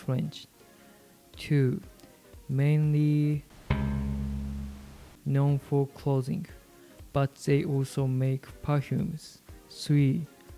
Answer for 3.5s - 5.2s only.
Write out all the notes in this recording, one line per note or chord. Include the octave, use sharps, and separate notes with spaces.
C#2 C3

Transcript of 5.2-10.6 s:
known for clothing, but they also make perfumes. Three.